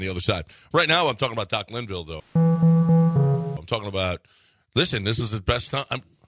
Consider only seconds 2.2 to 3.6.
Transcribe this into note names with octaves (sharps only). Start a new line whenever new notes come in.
E3
E3
E3
C#3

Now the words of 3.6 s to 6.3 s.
I'm talking about. Listen, this is the best time, I'm,